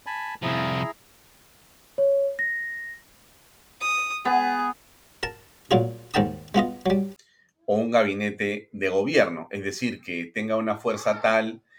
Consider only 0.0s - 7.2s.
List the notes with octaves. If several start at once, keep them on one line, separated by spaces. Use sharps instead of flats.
G#5 A5 B5
C2 F3 E4 G#4 A#5
C#5
A#6
D#6
B3 G#4
A#4 A5
A#2 F#3 F4 G#4
D#2 G#2 A#4 G5 A5 D#6
G#3 B3 F4 D#5
F#3 G3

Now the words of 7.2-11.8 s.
o un gabinete de gobierno, es decir, que tenga una fuerza tal